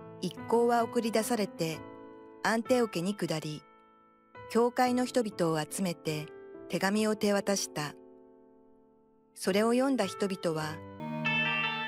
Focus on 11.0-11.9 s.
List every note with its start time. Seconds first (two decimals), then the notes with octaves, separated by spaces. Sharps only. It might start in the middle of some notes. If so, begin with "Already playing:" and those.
Already playing: D#3 A#3 D#4
11.26 A4
11.45 G4
11.64 A4